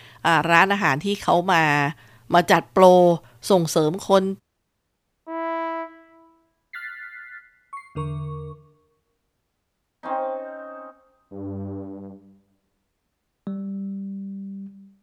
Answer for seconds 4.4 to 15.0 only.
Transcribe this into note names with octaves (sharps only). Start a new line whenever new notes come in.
E4
F6 F#6 A6 B6 C7
C#6 C7
E2 D3 A#4 C#6
C4 C#4 D#4
G2
G3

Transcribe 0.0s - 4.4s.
ร้านอาหารที่เขามามาจัดโปรส่งเสริมคน